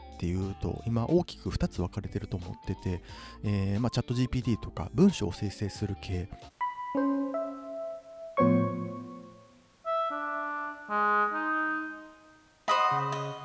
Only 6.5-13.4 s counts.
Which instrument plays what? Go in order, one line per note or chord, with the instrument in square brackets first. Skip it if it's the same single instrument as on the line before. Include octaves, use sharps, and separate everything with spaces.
[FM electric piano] B5
C#4 C5
E5
A2 F3 B3 C5 C#5 C#6
[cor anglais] E5
D4
G#3
D#4
[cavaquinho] C5 F#5 B5 [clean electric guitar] D#5
[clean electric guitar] C#3
[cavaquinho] D#5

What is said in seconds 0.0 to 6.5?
ていうと今大きく2つ分かれてると思ってて、えーまあ、チャット GPT とか文章を生成する系